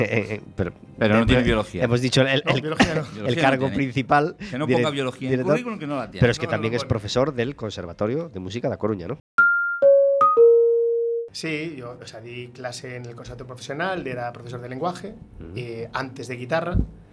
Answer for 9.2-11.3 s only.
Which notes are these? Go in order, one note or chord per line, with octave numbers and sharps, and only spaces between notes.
F6
C#5
D#6
A#4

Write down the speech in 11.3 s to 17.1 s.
Sí, yo o sea, di clase en el conservatorio profesional, era profesor de lenguaje, eh, antes de guitarra